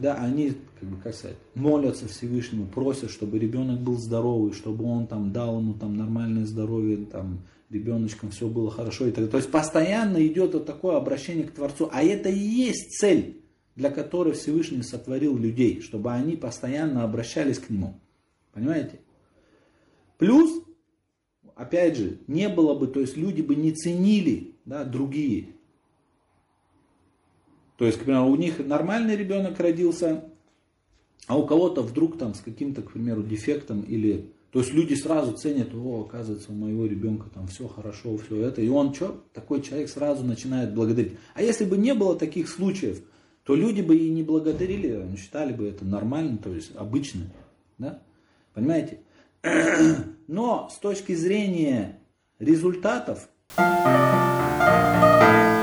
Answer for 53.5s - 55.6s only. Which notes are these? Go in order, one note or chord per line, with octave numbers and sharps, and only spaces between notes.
F3 F5
C3 D#5
D5
D#5
F3 D5
D2
F5
A#1 D#5
F5
A#1
D#5
D#5
A2 F5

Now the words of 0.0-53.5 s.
да, они, как бы, как сказать, молятся Всевышнему, просят, чтобы ребенок был здоровый, чтобы он там дал ему там нормальное здоровье, там, ребеночком все было хорошо и так далее. То есть постоянно идет вот такое обращение к Творцу, а это и есть цель, для которой Всевышний сотворил людей, чтобы они постоянно обращались к Нему. Понимаете? Плюс опять же, не было бы, то есть люди бы не ценили да, другие. То есть, к примеру, у них нормальный ребенок родился, а у кого-то вдруг там с каким-то, к примеру, дефектом или... То есть люди сразу ценят, о, оказывается, у моего ребенка там все хорошо, все это. И он что? Такой человек сразу начинает благодарить. А если бы не было таких случаев, то люди бы и не благодарили, считали бы это нормально, то есть обычно. Да? Понимаете? Но с точки зрения результатов,